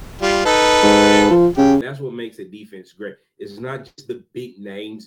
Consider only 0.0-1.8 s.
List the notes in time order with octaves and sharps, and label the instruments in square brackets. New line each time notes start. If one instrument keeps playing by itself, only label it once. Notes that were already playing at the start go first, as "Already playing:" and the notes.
[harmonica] G3 F4
D#4 A4 B4
[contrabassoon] G#2
F3
[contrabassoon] C#3 [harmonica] G4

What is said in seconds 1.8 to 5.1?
that's what makes a defense great. It's not just the big names